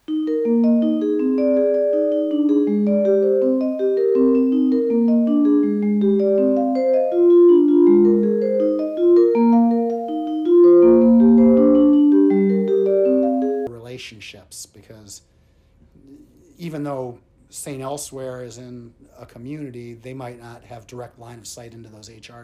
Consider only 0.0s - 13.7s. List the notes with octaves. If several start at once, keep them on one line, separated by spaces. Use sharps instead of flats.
D#4
A#4
A#3
D#5
D#4
G#4
C4
D5
G#4
D5
D#4
D#4
D4
G#4
G#3
D5
G4
C5
C4
D#5
G4
A#4
C4
C4
D#4
A#4
A#3
D#5
D4
G#4
G#3
G#3
G4
D5
C4
F5
C5
D#5
F4
F4
D4
F4
G#3
A#4
G#4
C5
D#4
D#5
F4
A#4
A#3
F5
A#4
F5
D#4
D#4
F4
C5
A#3
A#3
G4
C5
D4
D4
D4
G4
G3
A#4
G4
D5
C4
F5
G#4